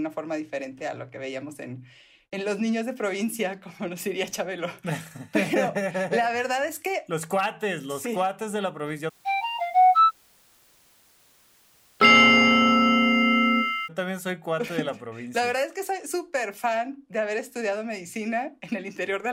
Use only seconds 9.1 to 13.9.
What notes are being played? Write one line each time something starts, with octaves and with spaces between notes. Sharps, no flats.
G5
A#5
F5
F#5
E6
A#3 C4 G#4 E6 C7 F7